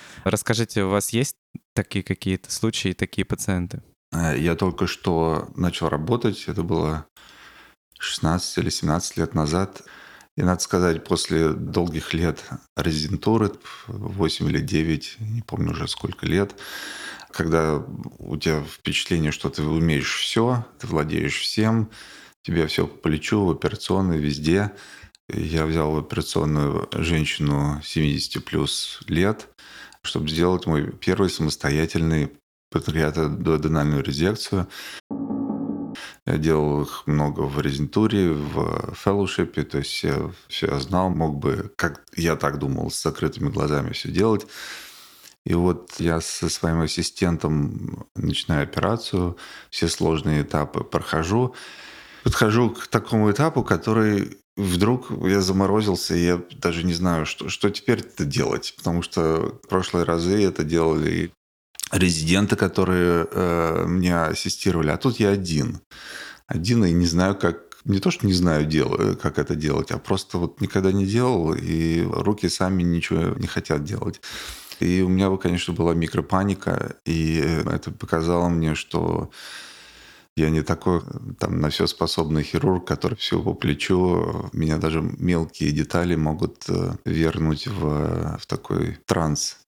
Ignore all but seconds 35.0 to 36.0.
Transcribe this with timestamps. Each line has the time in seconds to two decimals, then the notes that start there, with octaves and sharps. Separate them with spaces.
35.11 A1
35.30 A1
35.49 A1
35.69 A1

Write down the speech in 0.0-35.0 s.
Расскажите, у вас есть такие какие-то случаи, такие пациенты? Э, я только что начал работать, это было 16 или 17 лет назад. И надо сказать, после долгих лет резидентуры, 8 или 9, не помню уже сколько лет, когда у тебя впечатление, что ты умеешь все, ты владеешь всем, тебе все по плечу, в операционной, везде. Я взял в операционную женщину 70 плюс лет, чтобы сделать мой первый самостоятельный патриатодуоденальную резекцию.